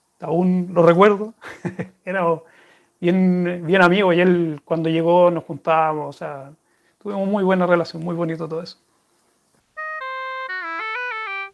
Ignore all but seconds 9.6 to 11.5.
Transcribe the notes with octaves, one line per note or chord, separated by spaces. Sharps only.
D#5
C5
F#4
E4
A4
B4
A4
G4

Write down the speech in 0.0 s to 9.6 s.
Aún lo recuerdo. Era bien, bien amigo y él cuando llegó nos juntábamos, o sea, tuvimos muy buena relación, muy bonito todo eso.